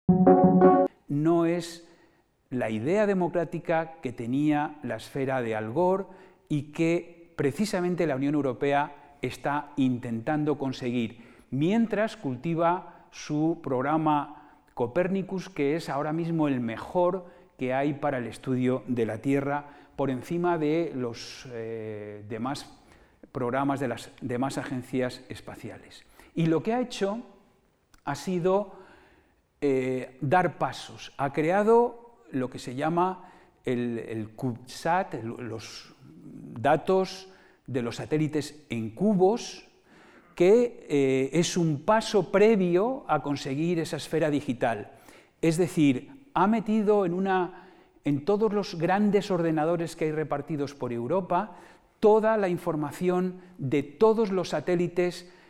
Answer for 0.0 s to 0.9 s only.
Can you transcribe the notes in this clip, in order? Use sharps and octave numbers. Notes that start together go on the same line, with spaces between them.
F#3
C#4 F#4
F#3
C#4 F#4